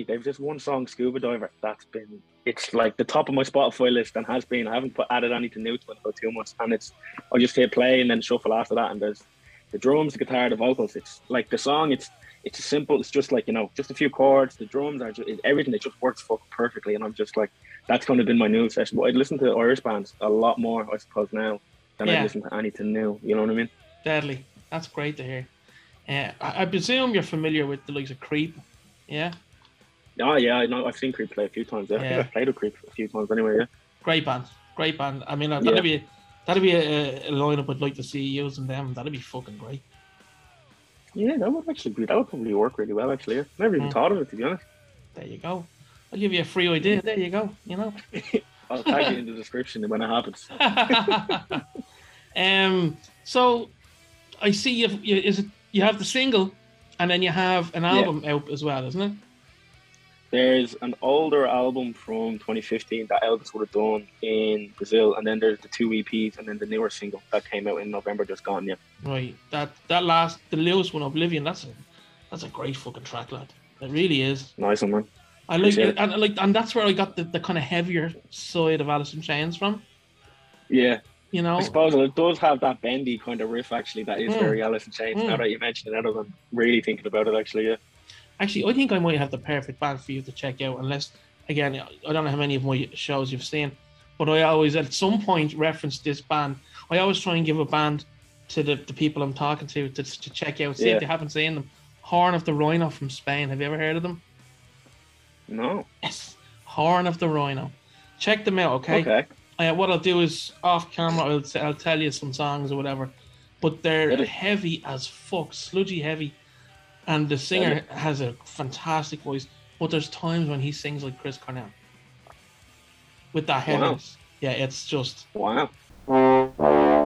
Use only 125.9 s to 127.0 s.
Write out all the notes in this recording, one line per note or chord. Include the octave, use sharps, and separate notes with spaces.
C3
D2